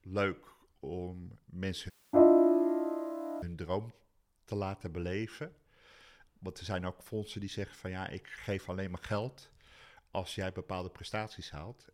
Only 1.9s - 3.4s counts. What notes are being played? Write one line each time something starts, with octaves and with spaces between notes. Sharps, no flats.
D4 E4 F4 D#5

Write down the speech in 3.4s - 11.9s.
hun droom te laten beleven. Want er zijn ook fondsen die zeggen van ja, ik geef alleen maar geld als jij bepaalde prestaties haalt.